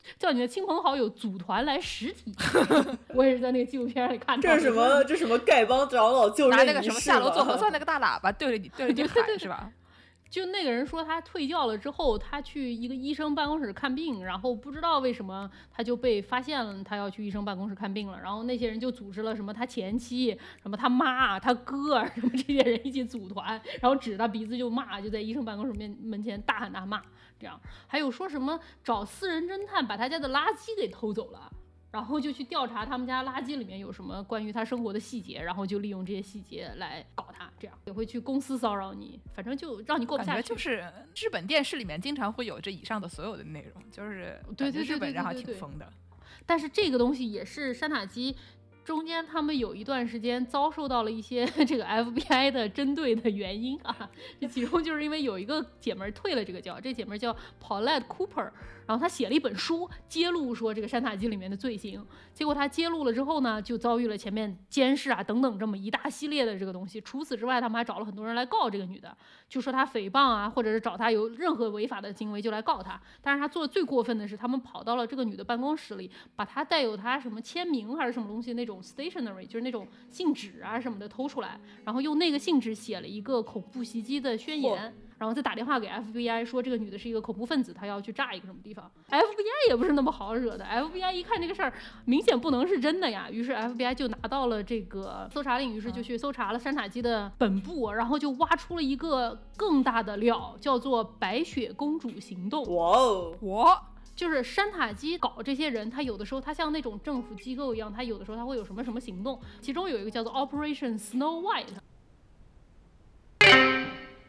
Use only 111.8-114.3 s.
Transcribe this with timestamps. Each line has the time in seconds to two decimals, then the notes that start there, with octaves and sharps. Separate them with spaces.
113.41 G#4
113.44 D5
113.47 G4
113.49 F#5
113.52 C4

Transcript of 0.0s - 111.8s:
叫你的亲朋好友组团来实体？我也是在那个纪录片里看到。这是什么？这什么丐帮长老就拿那个什么下楼做核酸那个大喇叭对着你对着你喊是吧？就那个人说，他退教了之后，他去一个医生办公室看病，然后不知道为什么他就被发现了，他要去医生办公室看病了。然后那些人就组织了什么他前妻、什么他妈、他哥什么这些人一起组团，然后指着他鼻子就骂，就在医生办公室面门前大喊大骂。这样还有说什么找私人侦探把他家的垃圾给偷走了。然后就去调查他们家垃圾里面有什么关于他生活的细节，然后就利用这些细节来搞他，这样也会去公司骚扰你，反正就让你过不下去。就是日本电视里面经常会有这以上的所有的内容，就是对对日本人还挺疯的。但是这个东西也是山塔基。中间他们有一段时间遭受到了一些 这个 FBI 的针对的原因啊，这其中就是因为有一个姐们退了这个教，这姐们叫 Paulette Cooper，然后她写了一本书揭露说这个山塔基里面的罪行，结果她揭露了之后呢，就遭遇了前面监视啊等等这么一大系列的这个东西。除此之外，他们还找了很多人来告这个女的，就说她诽谤啊，或者是找她有任何违法的行为就来告她。但是她做的最过分的是，他们跑到了这个女的办公室里，把她带有她什么签名还是什么东西那种。Stationery 就是那种信纸啊什么的偷出来，然后用那个信纸写了一个恐怖袭击的宣言，然后再打电话给 FBI 说这个女的是一个恐怖分子，她要去炸一个什么地方。FBI 也不是那么好惹的，FBI 一看这个事儿 明显不能是真的呀，于是 FBI 就拿到了这个搜查令，于是就去搜查了山塔基的本部，然后就挖出了一个更大的料，叫做白雪公主行动。哇哦，我。就是山塔基搞这些人，他有的时候他像那种政府机构一样，他有的时候他会有什么什么行动，其中有一个叫做 Operation Snow White。